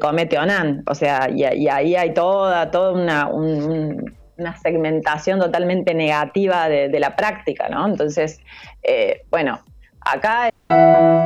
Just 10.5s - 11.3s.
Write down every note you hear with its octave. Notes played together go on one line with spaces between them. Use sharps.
E3 E5 F#5
E3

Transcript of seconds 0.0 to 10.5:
comete Onan. O sea, y, ahí hay toda, toda una, un, una segmentación totalmente negativa de, la práctica, ¿no? Entonces, eh, bueno, acá